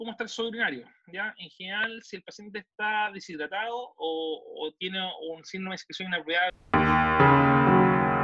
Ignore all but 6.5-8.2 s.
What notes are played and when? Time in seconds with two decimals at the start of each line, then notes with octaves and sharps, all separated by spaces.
6.74 D#2
7.20 C#3
7.67 F#3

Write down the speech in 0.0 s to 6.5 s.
cómo está el sodio urinario. ¿ya? En general, si el paciente está deshidratado o, tiene un síndrome de secreción inapropiada